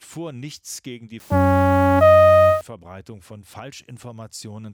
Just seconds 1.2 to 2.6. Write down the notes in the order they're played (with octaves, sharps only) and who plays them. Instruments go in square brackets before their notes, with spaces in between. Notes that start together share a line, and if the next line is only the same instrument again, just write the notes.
[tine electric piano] F#2 [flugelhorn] C#4
[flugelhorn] D#5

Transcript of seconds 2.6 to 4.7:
Verbreitung von Falschinformationen